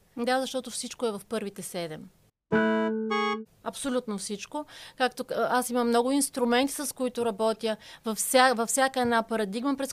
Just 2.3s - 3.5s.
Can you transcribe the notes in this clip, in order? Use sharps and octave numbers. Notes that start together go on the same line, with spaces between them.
A3 E4 F#6
G#4 C#6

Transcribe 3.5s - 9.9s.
абсолютно всичко. Както аз имам много инструменти, с които работя във, вся, във всяка една парадигма, през